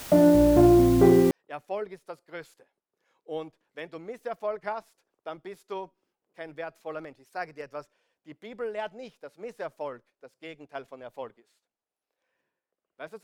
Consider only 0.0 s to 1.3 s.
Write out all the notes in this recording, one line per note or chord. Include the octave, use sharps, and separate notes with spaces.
F3 D4
A#1
A#2 F4
C4
F3 G4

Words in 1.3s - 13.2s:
Erfolg ist das Größte. Und wenn du Misserfolg hast, dann bist du kein wertvoller Mensch. Ich sage dir etwas, die Bibel lehrt nicht, dass Misserfolg das Gegenteil von Erfolg ist. Weißt du, was